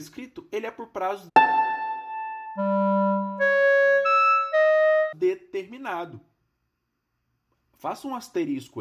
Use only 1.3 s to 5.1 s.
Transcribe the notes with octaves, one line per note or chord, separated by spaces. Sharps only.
A5
G3
C#5
E6
D#5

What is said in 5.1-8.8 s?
determinado. Faça um asterisco